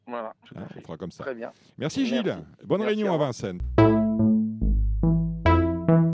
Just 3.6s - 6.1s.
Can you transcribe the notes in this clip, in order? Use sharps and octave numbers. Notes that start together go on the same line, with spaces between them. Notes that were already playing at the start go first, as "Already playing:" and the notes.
Already playing: B1
A2 E4
A2
G#1
E3
F2 E4
E3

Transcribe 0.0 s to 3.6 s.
Hein, On fera comme ça. Très bien. Merci Gilles. Bonne réunion à Vincennes.